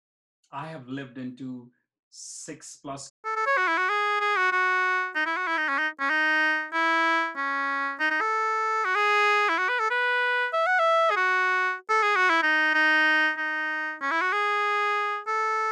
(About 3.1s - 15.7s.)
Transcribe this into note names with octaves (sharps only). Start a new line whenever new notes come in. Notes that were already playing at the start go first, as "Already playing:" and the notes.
A4
A4
C#5
F#4
E4
F#4
G#4
G#4
F#4
F#4
D#4
E4
F#4
E4
D#4
C#4
D#4
C#4
D#4
E4
C#4
D#4
D#4
A4
F#4
G#4
E4
F#4
B4
A4
B4
E5
F#5
E5
G#4
F#4
A4
G#4
F#4
E4
D#4
D#4
D#4
C#4
E4
F#4
G#4
A4